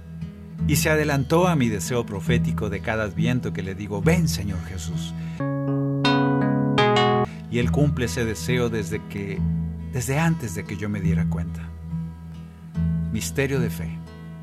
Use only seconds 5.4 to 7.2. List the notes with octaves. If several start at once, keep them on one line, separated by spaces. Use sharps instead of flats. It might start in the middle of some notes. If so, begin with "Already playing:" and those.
Already playing: C#3 C#4 C#5
C#3
C#3 B3 B4
G#3
B2 G#3 G#4
F#4